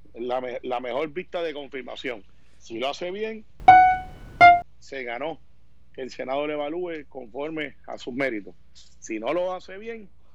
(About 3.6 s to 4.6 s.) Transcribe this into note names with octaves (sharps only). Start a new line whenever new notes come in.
F#5
F5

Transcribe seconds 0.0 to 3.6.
la, la mejor vista de confirmación. Si lo hace bien,